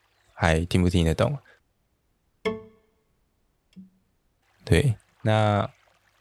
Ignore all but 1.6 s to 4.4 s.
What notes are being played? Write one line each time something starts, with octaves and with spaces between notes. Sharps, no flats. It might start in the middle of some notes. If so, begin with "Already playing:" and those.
A3 A4 C6 C#6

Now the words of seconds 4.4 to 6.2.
对，那